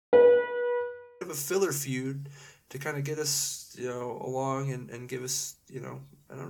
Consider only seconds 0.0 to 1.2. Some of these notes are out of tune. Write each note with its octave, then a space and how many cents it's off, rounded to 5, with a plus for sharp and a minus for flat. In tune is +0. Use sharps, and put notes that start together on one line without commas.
B4 -30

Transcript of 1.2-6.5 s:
of a filler feud to kind of get us, you know, along and, and give us, you know, I don't